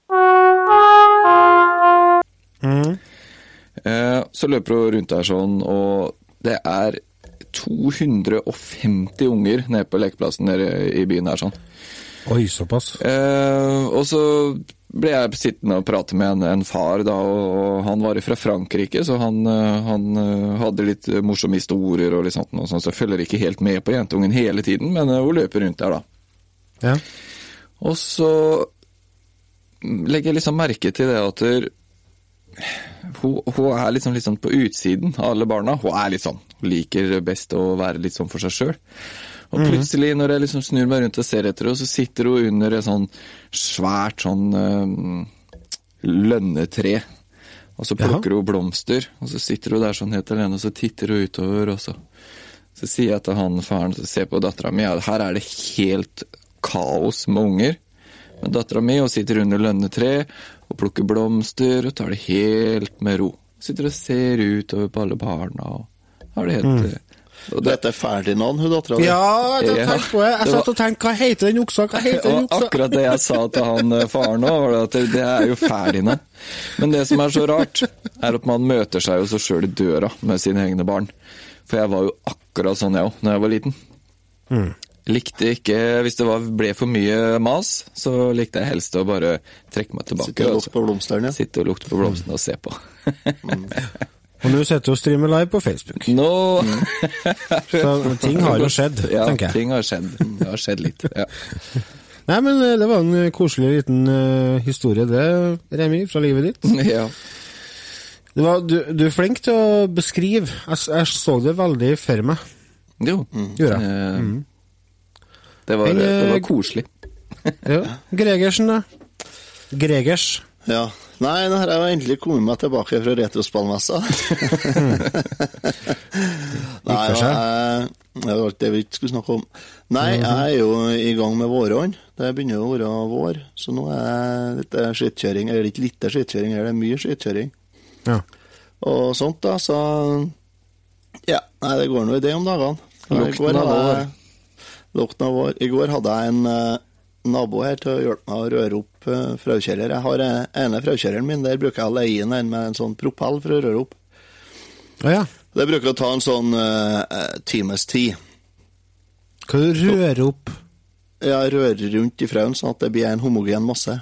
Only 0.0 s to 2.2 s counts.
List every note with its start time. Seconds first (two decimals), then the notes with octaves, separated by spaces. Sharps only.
0.12 F#4
0.69 G#4
1.25 F4
1.81 F4